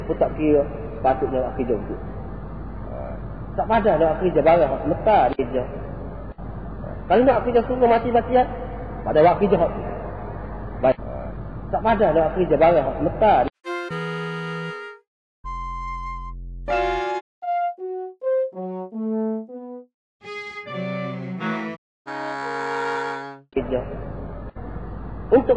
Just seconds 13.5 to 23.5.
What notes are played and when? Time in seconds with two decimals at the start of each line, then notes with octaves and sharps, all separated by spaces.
13.66 F4 C5
13.91 E3 B3 G#4 A#4
15.44 F1 C6
16.68 F4 F#4 D5 F5 G#5 E7
17.43 F5
17.79 F#4
18.22 C5
18.53 F#3
18.93 A3
19.49 B3
20.24 G#4
20.66 C3 F#3 D5
21.40 E3 F#3 A3 A#3
22.07 C#3 D#4
22.43 A#4